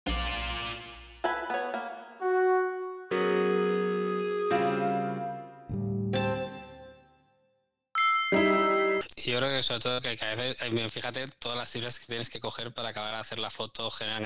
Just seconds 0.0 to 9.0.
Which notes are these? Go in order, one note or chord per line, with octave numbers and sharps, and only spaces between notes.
A#1 F4 D5
A4 B4 F#5 G#5 B5
B3 C#5
A#3
F#4
F#3 B3 C#4 F#4 G#4 A#4
C#3 G3 C4 F4
D2 A2 G3
C4 A5
E6 C7
G3 D#4 E4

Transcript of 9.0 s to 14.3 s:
yo creo que sobre todo que, a veces, eh, fíjate todas las cifras que tienes que coger para acabar de hacer la foto general.